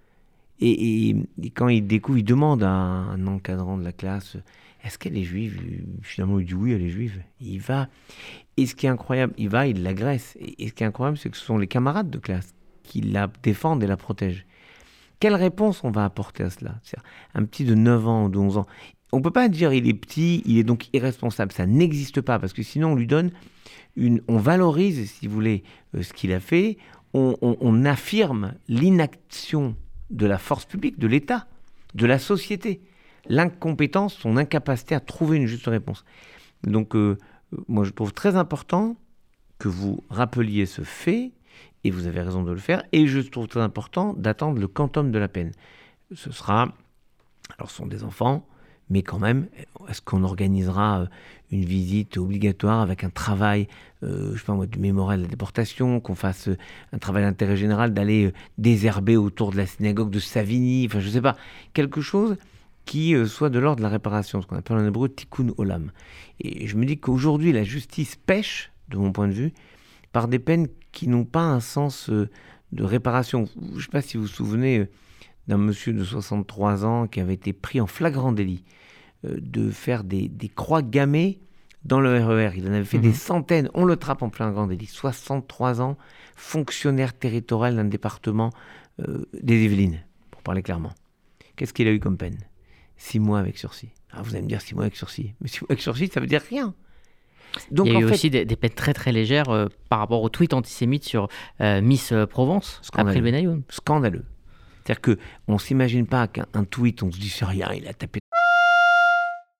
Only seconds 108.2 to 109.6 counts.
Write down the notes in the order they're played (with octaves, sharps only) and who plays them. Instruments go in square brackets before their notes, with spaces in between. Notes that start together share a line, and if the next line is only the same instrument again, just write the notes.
[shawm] F5